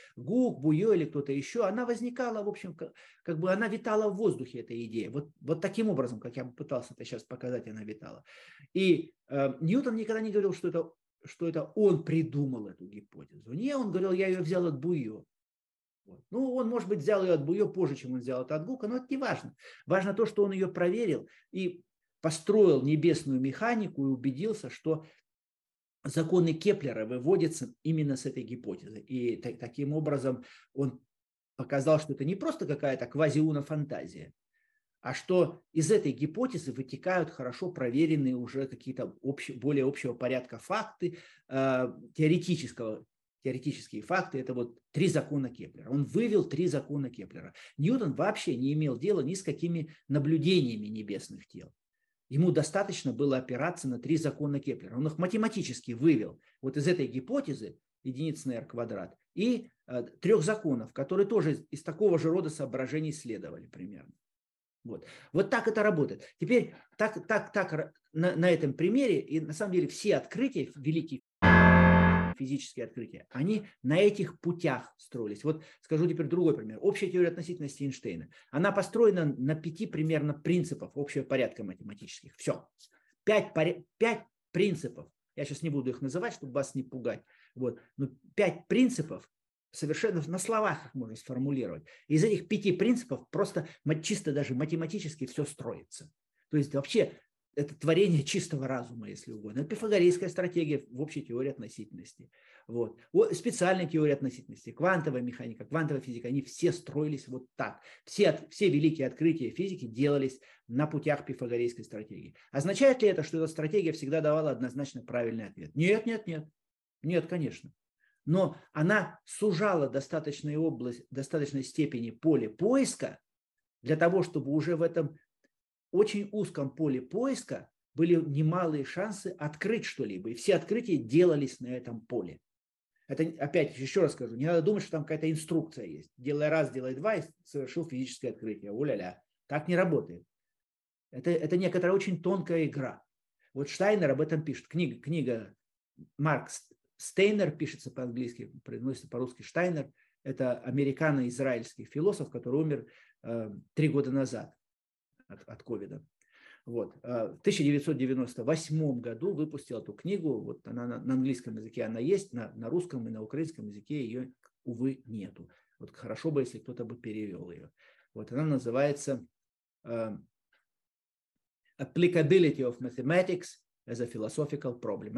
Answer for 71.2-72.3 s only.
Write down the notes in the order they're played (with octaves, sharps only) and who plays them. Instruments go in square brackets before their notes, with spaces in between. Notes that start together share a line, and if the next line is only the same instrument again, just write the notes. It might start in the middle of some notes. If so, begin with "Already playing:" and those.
[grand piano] F1 A#1 F2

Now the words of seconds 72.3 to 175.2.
физические открытия, они на этих путях строились. Вот скажу теперь другой пример. Общая теория относительности Эйнштейна. Она построена на пяти примерно принципов общего порядка математических. Все. Пять, пять принципов. Я сейчас не буду их называть, чтобы вас не пугать. Вот. Но пять принципов, совершенно на словах их можно сформулировать. Из этих пяти принципов просто чисто даже математически все строится. То есть вообще это творение чистого разума, если угодно. Это пифагорейская стратегия в общей теории относительности. Вот. Специальная теория относительности, квантовая механика, квантовая физика, они все строились вот так. Все, все великие открытия физики делались на путях пифагорейской стратегии. Означает ли это, что эта стратегия всегда давала однозначно правильный ответ? Нет, нет, нет. Нет, конечно но она сужала достаточной область, достаточной степени поле поиска для того, чтобы уже в этом очень узком поле поиска были немалые шансы открыть что-либо. И все открытия делались на этом поле. Это, опять, еще раз скажу, не надо думать, что там какая-то инструкция есть. Делай раз, делай два, и совершил физическое открытие. Уля-ля. Так не работает. Это, это некоторая очень тонкая игра. Вот Штайнер об этом пишет. Книга, книга Маркс Стейнер пишется по-английски, произносится по-русски Штайнер. Это американо-израильский философ, который умер э, три года назад от, ковида. Вот. Э, в 1998 году выпустил эту книгу. Вот она на, на английском языке она есть, на, на русском и на украинском языке ее, увы, нету. Вот хорошо бы, если кто-то бы перевел ее. Вот она называется uh, Applicability of Mathematics as a Philosophical Problem.